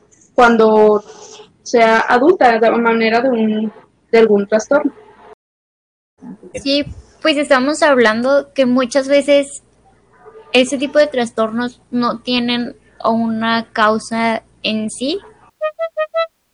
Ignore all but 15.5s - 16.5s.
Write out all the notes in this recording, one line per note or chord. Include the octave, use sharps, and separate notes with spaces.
D#5
E5
D#5
E5